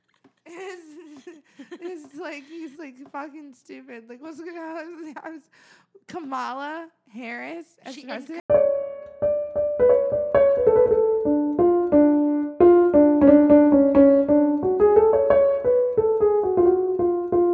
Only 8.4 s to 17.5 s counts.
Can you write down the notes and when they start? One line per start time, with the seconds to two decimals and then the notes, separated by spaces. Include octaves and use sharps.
8.50 D5
8.54 C#5
9.22 D5
9.56 D5
9.79 B4
9.89 C#5
10.12 D5
10.35 C#5
10.57 B4
10.67 A4
10.76 B4
10.86 B4
10.91 A4
11.25 D4
11.59 F4
11.92 D4
12.60 F4
12.94 D4
13.21 C#4
13.27 D4
13.50 D4
13.72 C#4
13.95 C#4
14.28 D4
14.63 F#4
14.80 G#4
14.96 A4
15.13 C#5
15.30 C#5
15.64 B4
15.97 A4
16.20 G#4
16.43 F#4
16.57 F4
16.65 F#4
16.99 F4
17.32 F4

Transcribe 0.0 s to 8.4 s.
Is is like he's like fucking stupid. Like what's gonna happen? Kamala Harris as she, president?